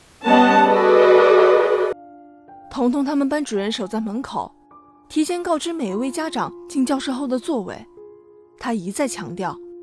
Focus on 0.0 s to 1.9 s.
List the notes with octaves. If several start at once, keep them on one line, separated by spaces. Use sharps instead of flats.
G3 B3 C#4 D#5 F#5 A5
F#4 G#4 A4 B4 D5 D#5